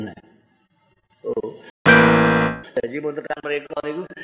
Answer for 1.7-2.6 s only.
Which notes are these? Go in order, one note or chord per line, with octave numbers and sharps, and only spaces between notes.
A1 E3 A#3 B4 G6 D7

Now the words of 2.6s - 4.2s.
jadi untuk mereka itu